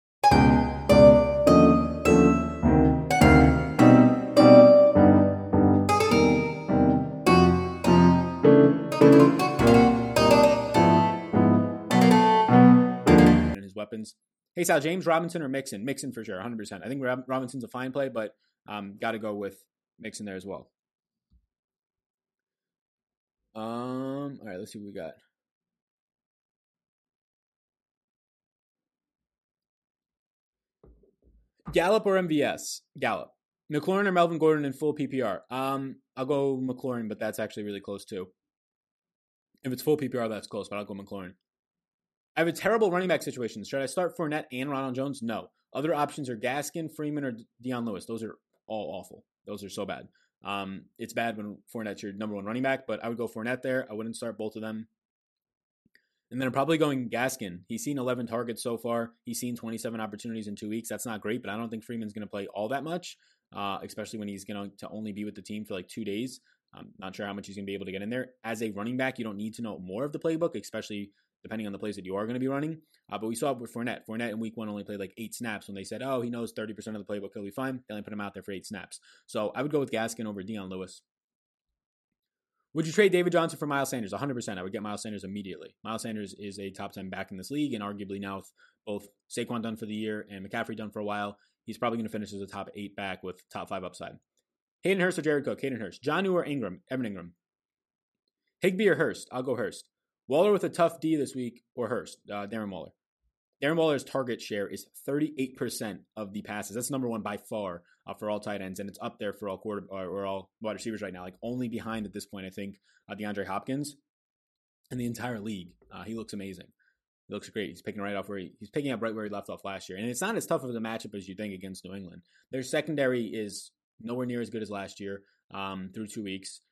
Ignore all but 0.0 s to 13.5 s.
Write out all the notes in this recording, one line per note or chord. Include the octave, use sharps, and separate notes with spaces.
G#5
C#2 B2 G#3 G5
C#2 B2 G#3 D5
D#2 D3 F3 A3 C#4 D#5
D#2 D3 F3 A3 C#4 E5
D2 C3 D#3
F#5
D2 C3 D#3 F5
B2 G3 C4 D#4 E5
B2 G3 C4 D#4 D5
G2 D3 G3 B3 D#4
G2 D3 G3 B3 D#4
G#4
A4
E2 C3 D#3 G3 A#4
E2 C3 D#3 G3
F2 C3 F3 F#4
F2 C3 F3 D#4
C#3 E3 A3 D4
D#4
C#3 E3 A3 D4 E4
E4
F4
F#4
C2 A#2 G3 A#3 F#4
F4
F#4
C2 A#2 G3 A#3 D#4
D4
D#4
G#2 F3 G#3 A3 B3 E4
G#2 F3 G#3 B3 E4
B2 F#3 A3 B3
A#3
A3
B2 F#3 B3
D#2 D3 F3 G#3 A#3
A#3
A3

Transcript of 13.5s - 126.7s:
and his weapons. Hey, Sal, James Robinson or Mixon? Mixon for sure, 100%. I think Robinson's a fine play, but um, got to go with Mixon there as well. Um, all right, let's see what we got. Gallup or MVS? Gallup. McLaurin or Melvin Gordon in full PPR. Um, I'll go McLaurin, but that's actually really close too. If it's full PPR, that's close, but I'll go McLaurin. I have a terrible running back situation. Should I start Fournette and Ronald Jones? No. Other options are Gaskin, Freeman, or Dion Lewis. Those are all awful. Those are so bad. Um, it's bad when Fournette's your number one running back, but I would go Fournette there. I wouldn't start both of them. And then I'm probably going Gaskin. He's seen 11 targets so far. He's seen 27 opportunities in two weeks. That's not great, but I don't think Freeman's going to play all that much, uh, especially when he's going to only be with the team for like two days. I'm not sure how much he's going to be able to get in there. As a running back, you don't need to know more of the playbook, especially depending on the plays that you are going to be running. Uh, but we saw it with Fournette. Fournette in week one only played like eight snaps when they said, oh, he knows 30% of the playbook, he'll be fine. They only put him out there for eight snaps. So I would go with Gaskin over Dion Lewis. Would you trade David Johnson for Miles Sanders? 100%. I would get Miles Sanders immediately. Miles Sanders is a top 10 back in this league, and arguably now with both Saquon done for the year and McCaffrey done for a while, he's probably going to finish as a top eight back with top five upside. Hayden Hurst or Jared Cook? Hayden Hurst. Jonnu or Engram? Evan Engram. Higbee or Hurst? I'll go Hurst. Waller with a tough D this week or Hurst? Uh, Darren Waller. Darren Waller's target share is 38% of the passes. That's number one by far uh, for all tight ends, and it's up there for all quarter or, or, all wide receivers right now. Like only behind at this point, I think uh, DeAndre Hopkins in the entire league. Uh, he looks amazing. He looks great. He's picking right off where he, he's picking up right where he left off last year, and it's not as tough of a matchup as you think against New England. Their secondary is nowhere near as good as last year um, through two weeks.